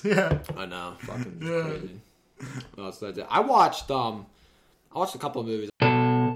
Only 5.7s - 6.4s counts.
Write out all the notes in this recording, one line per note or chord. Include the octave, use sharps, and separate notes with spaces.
B2 A4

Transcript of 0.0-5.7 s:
Yeah, I know fucking Yeah. crazy What else did I do? I watched um I watched a couple of movies.